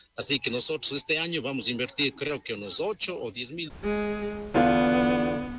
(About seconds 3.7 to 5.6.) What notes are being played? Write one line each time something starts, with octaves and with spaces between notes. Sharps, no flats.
G#3
E2 D3 B3 F4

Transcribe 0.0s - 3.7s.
Así que nosotros este año vamos a invertir creo que unos 8 o 10 mil